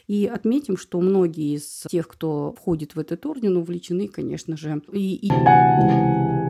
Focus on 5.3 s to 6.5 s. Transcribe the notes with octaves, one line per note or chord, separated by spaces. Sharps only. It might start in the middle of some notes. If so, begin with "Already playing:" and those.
Already playing: D2 C3 E3 A5
F#5 G#5
C#2 C3 E3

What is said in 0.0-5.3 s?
И отметим, что многие из тех, кто входит в этот орден, увлечены, конечно же, и